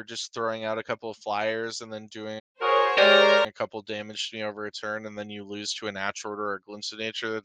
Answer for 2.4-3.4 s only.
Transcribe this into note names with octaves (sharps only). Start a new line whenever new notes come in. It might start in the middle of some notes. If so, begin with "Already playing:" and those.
F#4 G#4 A#4 C5 C#5
G#3 G4 A#4 D5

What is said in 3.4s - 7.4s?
a couple damage to me over a turn and then you lose to a natural order or a glimpse of nature, that